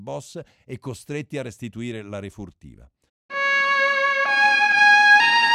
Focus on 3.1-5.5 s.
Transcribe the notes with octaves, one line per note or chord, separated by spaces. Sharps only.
C#5
G#5
G#5
A#5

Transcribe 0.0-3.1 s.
boss e costretti a restituire la refurtiva.